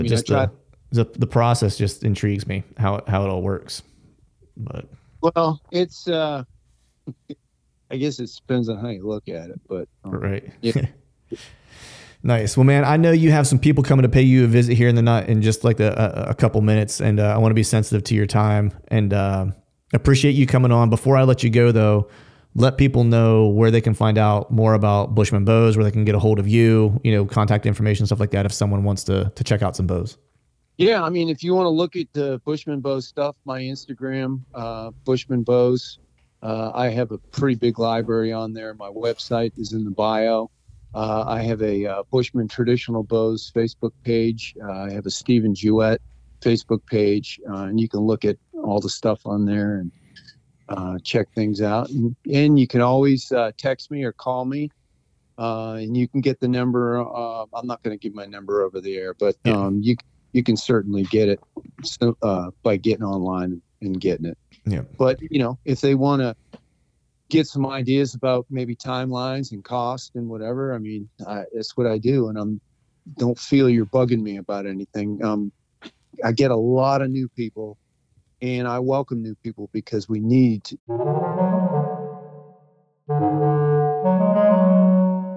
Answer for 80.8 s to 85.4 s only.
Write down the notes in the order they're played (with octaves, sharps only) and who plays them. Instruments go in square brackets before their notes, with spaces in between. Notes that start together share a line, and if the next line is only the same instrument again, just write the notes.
[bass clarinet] A#2
B2
D3
D#3
F3
F#3
G#3
F#3
F3
D3
D3
G#2
D3
D3
F#3
G#3
G#3
F#3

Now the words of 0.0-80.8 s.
mean, just the, the the process just intrigues me how it- how it all works. But well, it's. uh I guess it depends on how you look at it, but um, right, Yeah. nice. Well, man, I know you have some people coming to pay you a visit here in the night in just like a, a, a couple minutes, and uh, I want to be sensitive to your time and uh, appreciate you coming on. Before I let you go, though, let people know where they can find out more about Bushmen Bows, where they can get a hold of you, you know, contact information, stuff like that. If someone wants to to check out some bows. Yeah, I mean, if you want to look at the Bushmen Bow stuff, my Instagram, uh, Bushmen Bows, uh, I have a pretty big library on there. My website is in the bio. Uh, I have a uh, Bushmen Traditional Bows Facebook page. Uh, I have a Stephen Jewett Facebook page, uh, and you can look at all the stuff on there and uh, check things out. And, and you can always uh, text me or call me. Uh, and you can get the number. Uh, I'm not going to give my number over the air, but Yeah. um, you you can certainly get it so, uh, by getting online and getting it. Yeah. But you know, if they want to get some ideas about maybe timelines and cost and whatever, I mean, I, that's what I do, and I'm don't feel you're bugging me about anything. Um, I get a lot of new people, and I welcome new people because we need